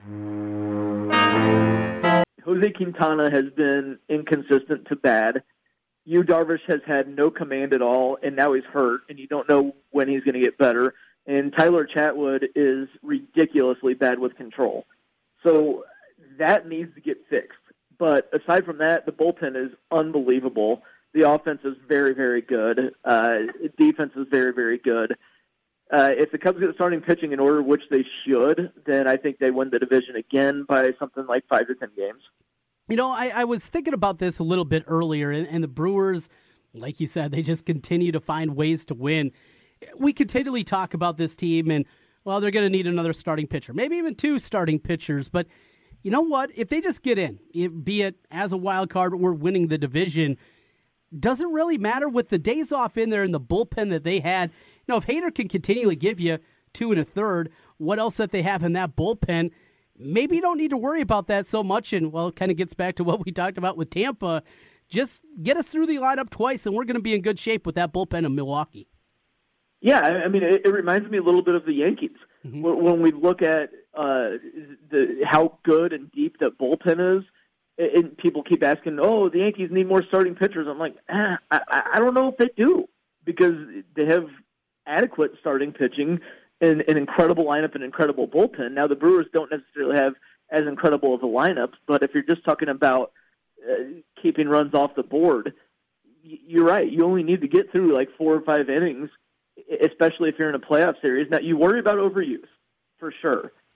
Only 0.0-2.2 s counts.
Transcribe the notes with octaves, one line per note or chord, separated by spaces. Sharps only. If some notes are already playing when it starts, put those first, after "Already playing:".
G#2
A#3 D#4
F2 A2
F3 G#3 E4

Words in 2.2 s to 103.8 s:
Jose Quintana has been inconsistent to bad. Yu Darvish has had no command at all, and now he's hurt, and you don't know when he's going to get better. And Tyler Chatwood is ridiculously bad with control. So that needs to get fixed. But aside from that, the bullpen is unbelievable. The offense is very, very good. Uh, defense is very, very good. Uh, if the Cubs get starting pitching in order, which they should, then I think they win the division again by something like five to ten games. You know, I, I was thinking about this a little bit earlier, and, and the Brewers, like you said, they just continue to find ways to win. We continually talk about this team, and well, they're going to need another starting pitcher, maybe even two starting pitchers. But you know what? If they just get in, be it as a wild card or winning the division, doesn't really matter with the days off in there and the bullpen that they had. You know, if Hader can continually give you two and a third, what else that they have in that bullpen? Maybe you don't need to worry about that so much. And, well, it kind of gets back to what we talked about with Tampa. Just get us through the lineup twice, and we're going to be in good shape with that bullpen in Milwaukee. Yeah, I mean, it, it reminds me a little bit of the Yankees. Mm-hmm. When we look at uh, the how good and deep that bullpen is, and people keep asking, "Oh, the Yankees need more starting pitchers." I'm like, eh, I, I don't know if they do because they have adequate starting pitching and an incredible lineup and incredible bullpen. Now the Brewers don't necessarily have as incredible of a lineup, but if you're just talking about uh, keeping runs off the board, you're right. You only need to get through like four or five innings, especially if you're in a playoff series. Now you worry about overuse for sure,